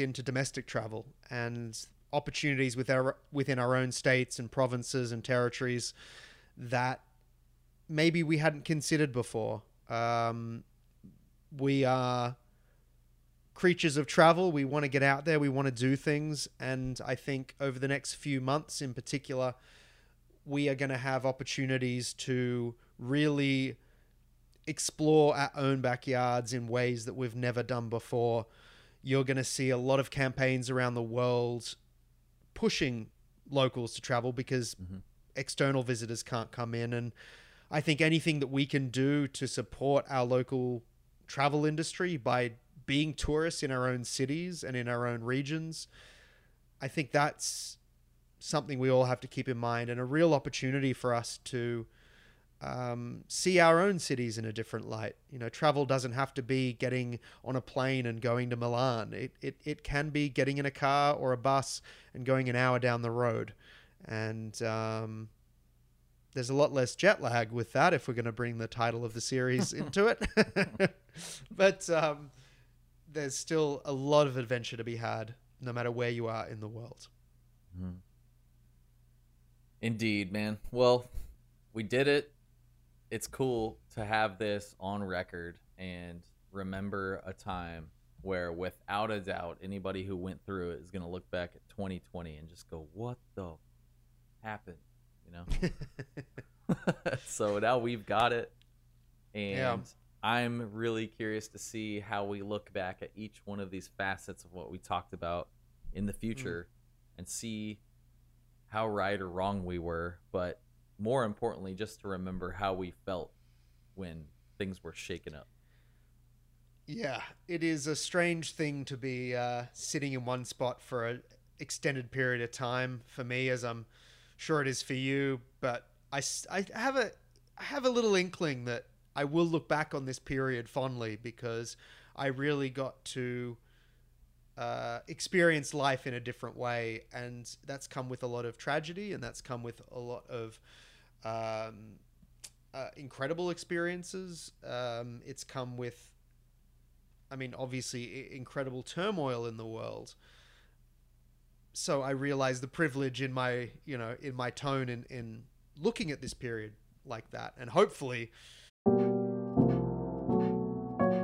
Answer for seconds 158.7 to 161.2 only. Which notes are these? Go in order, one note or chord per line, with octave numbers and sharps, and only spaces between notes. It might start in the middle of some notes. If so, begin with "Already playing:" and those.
B2 G3 A#3 G4
C2 C3 F3 A#3
B2 F#3 A3
A#2 F#3 C#5